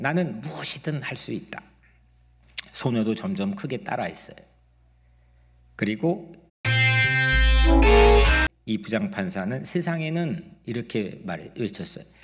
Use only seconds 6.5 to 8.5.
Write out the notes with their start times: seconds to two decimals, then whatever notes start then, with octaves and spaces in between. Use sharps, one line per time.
6.66 A#2 C4
7.04 C3
7.32 A1
7.65 C4 C#4 E4
7.83 A#3 G#4 A4 C#5
8.25 B1 D3 C4 D#4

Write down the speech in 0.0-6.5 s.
나는 무엇이든 할 수 있다. 소녀도 점점 크게 따라했어요. 그리고